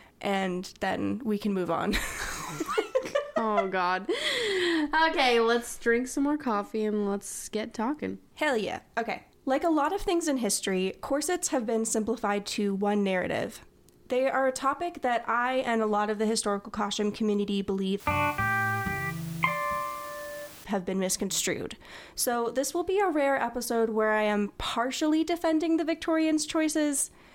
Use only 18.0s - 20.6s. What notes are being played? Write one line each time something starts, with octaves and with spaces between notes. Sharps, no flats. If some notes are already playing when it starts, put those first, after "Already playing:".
F#2 C3 D4 F#4
A2 G4
F#1 E3
D5 C6
D#3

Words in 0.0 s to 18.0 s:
and then we can move on. oh god. Okay, let's drink some more coffee and let's get talking. Hell yeah. Okay. Like a lot of things in history, corsets have been simplified to one narrative. They are a topic that I and a lot of the historical costume community believe